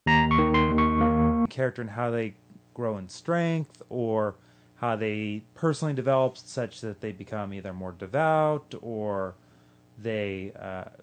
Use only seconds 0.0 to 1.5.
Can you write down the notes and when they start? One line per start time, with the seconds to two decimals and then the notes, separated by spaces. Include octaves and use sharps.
0.06 D#2 A#5
0.31 C#6
0.38 D#3
0.54 C6
0.70 D#2
0.78 C#6
1.01 A#3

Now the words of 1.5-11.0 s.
character and how they grow in strength or how they personally develop such that they become either more devout or they uh,